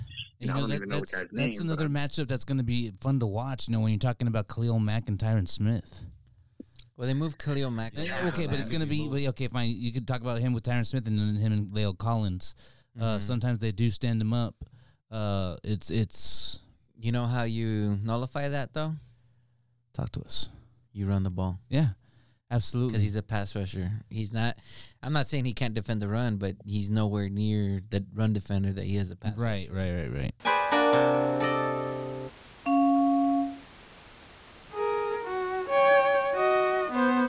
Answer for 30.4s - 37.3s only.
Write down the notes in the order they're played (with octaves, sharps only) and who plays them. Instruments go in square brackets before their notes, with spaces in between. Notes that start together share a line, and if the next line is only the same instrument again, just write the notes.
[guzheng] G#4 B4 C5 D5 G5 G#5
A#3 D4 F#4 D5
C3
A4 D5 D#5
[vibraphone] C#4 F5
[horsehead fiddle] G#4 A#4
F#4
C#5 G5
F#4 D#5
B3 C5